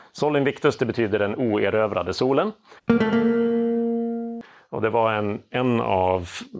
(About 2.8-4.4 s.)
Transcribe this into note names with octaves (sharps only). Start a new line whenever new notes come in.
A#3
A3
A#3